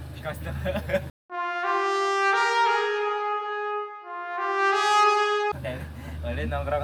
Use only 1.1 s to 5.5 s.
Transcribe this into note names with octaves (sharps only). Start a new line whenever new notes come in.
F4
G4
A#4
G#4
G#4
G#4
F4
G4
G#4
G#4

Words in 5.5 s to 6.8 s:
Wali nongkrong